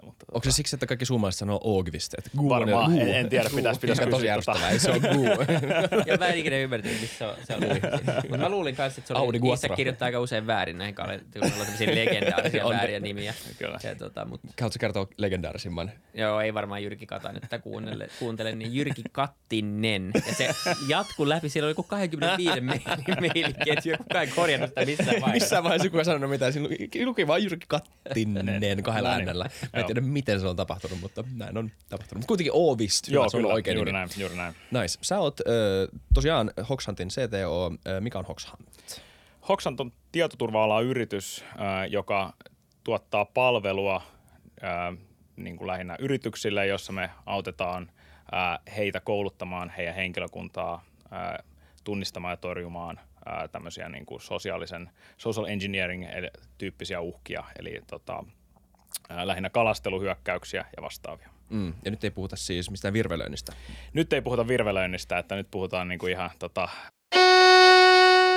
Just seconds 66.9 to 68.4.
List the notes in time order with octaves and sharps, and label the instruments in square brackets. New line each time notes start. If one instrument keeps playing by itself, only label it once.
[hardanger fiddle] F#4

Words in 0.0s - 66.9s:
Mutta, Onko se siksi, että kaikki suomalaiset sanoo? Että on Varmaan, en- en tiedä, pitäisi- pitäisi Mikä on tosi kysyä tota. ärsyttävää, ei se on guu. ja mä en ikinä ymmärtänyt, missä se on. Mutta mä luulin kanssa, että se oli, Quattro. kirjoittaa aika usein väärin näihin kalle, kun on tämmöisiä legendaarisia On. vääriä nimiä. Kyllä. Se, tota, mut, Haluatko kertoa legendaarisimman? joo, ei varmaan Jyrki Katainen tätä kuuntele, kuuntele, niin Jyrki Kattinen. Ja se jatkuu läpi, siellä oli joku 25 mailin ja kukaan ei korjannut sitä missään vaiheessa. Missään vaiheessa kukaan sanonut mitään. Siinä luki- luki vaan Jyrki Kattinen kahdella äänellä. Mä en tiedä, miten se on tapahtunut, mutta näin on tapahtunut. Mutta kuitenkin Oovist, Joo, se on kyllä, oikein juuri nimi. näin, juuri näin. Nice. Sä oot äh, tosiaan Hoxhuntin CTO. Äh, mikä on Hoxhunt? Hoxant on tietoturva-alan yritys, ö, joka tuottaa palvelua ö, niin kuin lähinnä yrityksille, jossa me autetaan ö, heitä kouluttamaan heidän henkilökuntaa ö, tunnistamaan ja torjumaan tämmöisiä niin kuin sosiaalisen, social engineering eli- tyyppisiä uhkia, eli tota, lähinnä kalasteluhyökkäyksiä ja vastaavia. Mm. Ja nyt ei puhuta siis mistään virvelöinnistä. Nyt ei puhuta virvelöinnistä, että nyt puhutaan niinku ihan tota,